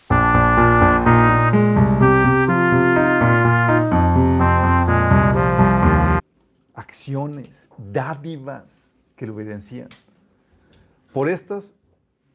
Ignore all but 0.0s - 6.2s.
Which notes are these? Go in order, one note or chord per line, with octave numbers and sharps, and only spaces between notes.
A#1 D4
A#1
A#2
A#1
A#2 D#4
A#2
G#3
C2
C3 G4
C3
F3 F4
C3
D#4
A#2
A#2
D#4
F2
C3
F2 C4
F2
A#2 G#3
C2
F3 G3
C2
D#2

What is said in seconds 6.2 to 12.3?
acciones, dádivas que lo evidencian. Por estas